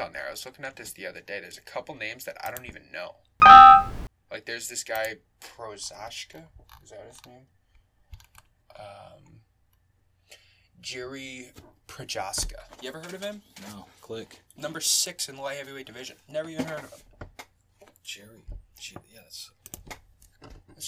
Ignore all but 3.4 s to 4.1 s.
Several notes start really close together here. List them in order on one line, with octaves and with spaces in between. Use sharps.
D#6 G5 E6